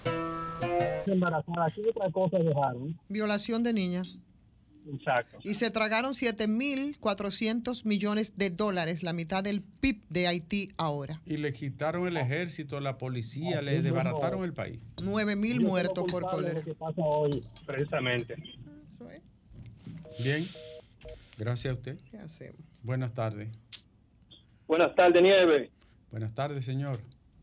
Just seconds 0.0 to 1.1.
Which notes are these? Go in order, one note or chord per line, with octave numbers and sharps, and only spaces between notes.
E3 E4
F3 F4
D#3 D#4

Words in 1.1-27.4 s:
embarazadas, ¿qué otra cosa dejaron? Violación de niña. Exacto. Y se tragaron 7.400 millones de dólares, la mitad del PIB de Haití ahora. Y le quitaron el ejército, la policía, Ah, le desbarataron no. el país. 9.000 Yo muertos por cólera. lo que pasa hoy, precisamente. Bien. Gracias a usted. ¿Qué hacemos? Buenas tardes. Buenas tardes, Nieve. Buenas tardes, señor.